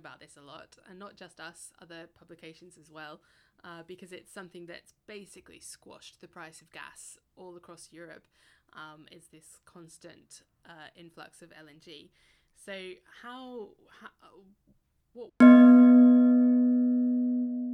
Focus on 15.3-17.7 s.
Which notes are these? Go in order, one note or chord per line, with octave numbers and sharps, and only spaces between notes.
B3 D#5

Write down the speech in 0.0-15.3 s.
about this a lot, and not just us, other publications as well, uh, because it's something that's basically squashed the price of gas all across Europe. Um, is this constant uh, influx of LNG? So how, how what